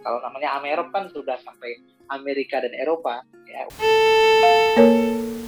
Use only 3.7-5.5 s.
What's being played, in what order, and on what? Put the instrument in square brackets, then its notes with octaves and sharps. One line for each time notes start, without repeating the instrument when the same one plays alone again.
[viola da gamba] A4
[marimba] F5
A#3 A#4 C#5